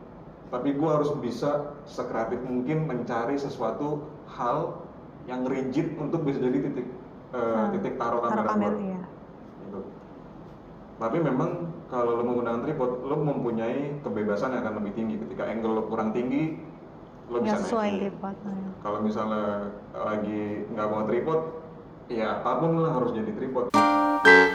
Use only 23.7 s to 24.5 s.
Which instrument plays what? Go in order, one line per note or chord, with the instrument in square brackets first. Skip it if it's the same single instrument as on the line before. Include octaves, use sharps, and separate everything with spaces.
[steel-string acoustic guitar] D4 C5 F5 [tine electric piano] G5 A#5 D6
[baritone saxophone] F#2 [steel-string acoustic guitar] A4 [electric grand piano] G6 B6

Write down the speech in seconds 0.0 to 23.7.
tapi gue harus bisa sekreatif mungkin mencari sesuatu hal yang rigid untuk bisa jadi titik uh, hmm. titik taruh kamera, kamera iya. gitu. Tapi memang kalau lo menggunakan tripod, lo mempunyai kebebasan yang akan lebih tinggi. Ketika angle lo kurang tinggi, lo bisa naikin. tripod. Iya. Kalau misalnya lagi nggak mau tripod, ya apa pun lah harus jadi tripod.